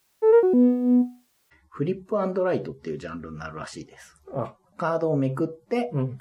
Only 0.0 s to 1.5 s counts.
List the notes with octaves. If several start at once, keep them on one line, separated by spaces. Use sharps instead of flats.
A4
A#4
F#4
B3